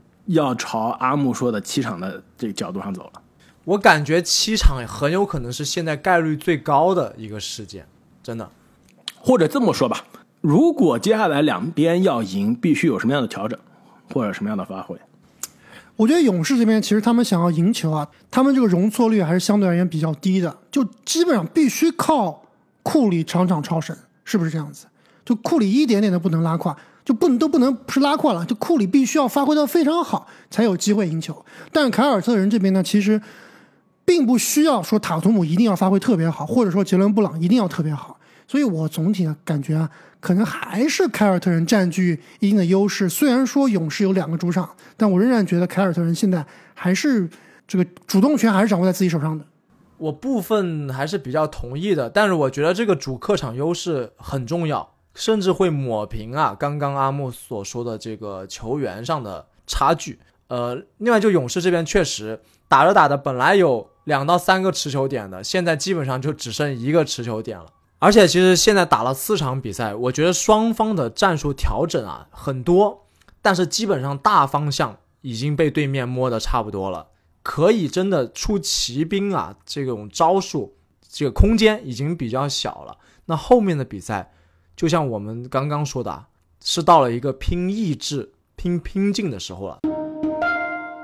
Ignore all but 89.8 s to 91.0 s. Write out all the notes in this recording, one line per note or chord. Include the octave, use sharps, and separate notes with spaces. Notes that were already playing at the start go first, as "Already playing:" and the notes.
D#4
D#4
F5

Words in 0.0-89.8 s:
要朝阿木说的七场的这个角度上走了？我感觉七场很有可能是现在概率最高的一个事件，真的。或者这么说吧，如果接下来两边要赢，必须有什么样的调整，或者什么样的发挥？我觉得勇士这边其实他们想要赢球啊，他们这个容错率还是相对而言比较低的，就基本上必须靠库里场场超神，是不是这样子？就库里一点点都不能拉胯，就不能都不能不是拉胯了，就库里必须要发挥的非常好，才有机会赢球。但凯尔特人这边呢，其实并不需要说塔图姆一定要发挥特别好，或者说杰伦布朗一定要特别好。所以我总体的感觉啊，可能还是凯尔特人占据一定的优势。虽然说勇士有两个主场，但我仍然觉得凯尔特人现在还是这个主动权还是掌握在自己手上的。我部分还是比较同意的，但是我觉得这个主客场优势很重要。甚至会抹平啊，刚刚阿木所说的这个球员上的差距。呃，另外就勇士这边确实打着打着，本来有两到三个持球点的，现在基本上就只剩一个持球点了。而且其实现在打了四场比赛，我觉得双方的战术调整啊很多，但是基本上大方向已经被对面摸得差不多了，可以真的出奇兵啊，这种招数，这个空间已经比较小了。那后面的比赛。就像我们刚刚说的，是到了一个拼意志、拼拼劲的时候了。